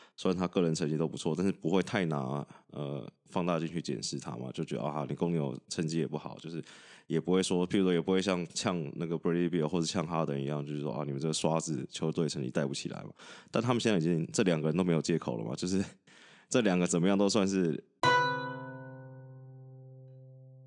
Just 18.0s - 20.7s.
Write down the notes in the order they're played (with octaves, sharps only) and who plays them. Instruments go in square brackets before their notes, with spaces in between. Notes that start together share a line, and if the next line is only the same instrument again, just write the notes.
[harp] C3 [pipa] B4